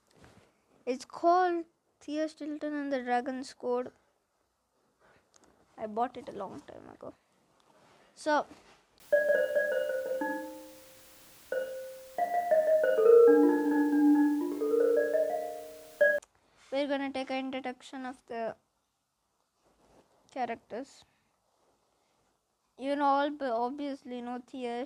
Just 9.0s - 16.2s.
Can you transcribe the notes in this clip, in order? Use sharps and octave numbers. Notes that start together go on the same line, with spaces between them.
D5
D5
C5
D5
C5
C5
C5
D#4
C5
F5
F5
D#5
D#5
C5
A4
A#4
D4
F4
D#4
D4
D#4
D4
D4
D#4
F4
G4
A4
A#4
C5
D5
D#5
F5
D5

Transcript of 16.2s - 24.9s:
we're gonna take an introduction of the characters. You know, all but obviously know Thea.